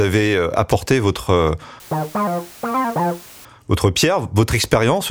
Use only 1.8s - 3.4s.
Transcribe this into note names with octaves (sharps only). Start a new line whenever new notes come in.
D#3
G#3
F3
A#3
C4
A#3
D#3
F3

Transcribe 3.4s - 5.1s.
votre Pierre, votre expérience